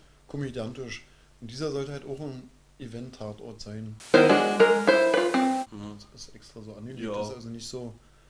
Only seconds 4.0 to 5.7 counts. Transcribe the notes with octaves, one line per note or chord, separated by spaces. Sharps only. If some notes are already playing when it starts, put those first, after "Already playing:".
D#3 B3 E4 A#4 C5
G#3 D4 F#4
G#3 A#4
E4 C5
F4 B4
C4